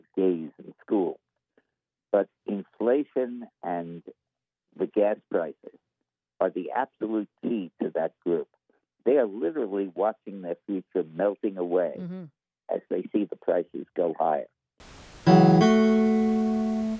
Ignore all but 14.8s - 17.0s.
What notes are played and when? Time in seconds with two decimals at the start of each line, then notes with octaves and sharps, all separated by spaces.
15.27 C#2 E3 F#3
15.61 A3 F#4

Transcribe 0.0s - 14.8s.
gays in school. But inflation and the gas prices are the absolute key to that group. They are literally watching their future melting away mm-hmm. as they see the prices go higher.